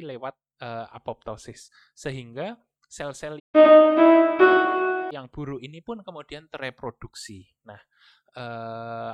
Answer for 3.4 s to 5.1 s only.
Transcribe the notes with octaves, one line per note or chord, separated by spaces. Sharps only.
D#4
E4
F#4